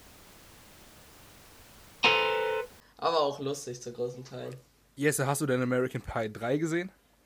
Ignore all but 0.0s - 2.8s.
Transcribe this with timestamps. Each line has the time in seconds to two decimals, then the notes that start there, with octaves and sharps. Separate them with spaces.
2.04 A4 B4 C5 G#5 A#5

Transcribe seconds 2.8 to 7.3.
aber auch lustig zu großen Teilen. Jesse, hast du denn American Pie 3 gesehen?